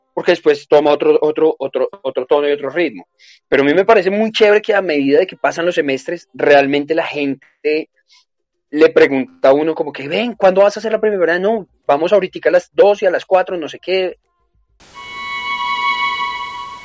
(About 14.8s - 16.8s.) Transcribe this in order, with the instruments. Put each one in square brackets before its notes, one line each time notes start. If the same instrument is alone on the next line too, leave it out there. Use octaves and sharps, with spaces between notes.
[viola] B5 C#6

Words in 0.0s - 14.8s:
porque después toma otro, otro, otro, otro tono y otro ritmo. Pero a mí me parece muy chévere que a medida de que pasan los semestres, realmente la gente le pregunta a uno como que, ven, ¿cuándo vas a hacer la primera? No, vamos ahorita a las 2 y a las 4, no sé qué,